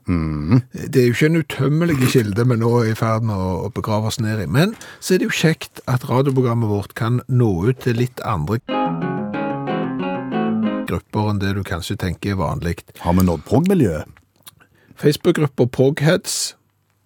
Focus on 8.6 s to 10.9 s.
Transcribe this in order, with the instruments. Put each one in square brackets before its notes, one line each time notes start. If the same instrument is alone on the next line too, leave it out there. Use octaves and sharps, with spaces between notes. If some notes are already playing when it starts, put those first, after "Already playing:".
[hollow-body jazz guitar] C4 D#4 G#4
E2
C#3 F#3
G#2
D#3 G#3 C#4
C#3
E3 G#3 C4 F#4
C3
F#3 C#4
C3
E3 A3 C4 F#4
A2
G#3 C4 D#4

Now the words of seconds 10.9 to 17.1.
grupper enn det du kanskje tenker er vanlig. Har vi nådd prog-miljøet? Facebook-grupper Progheads,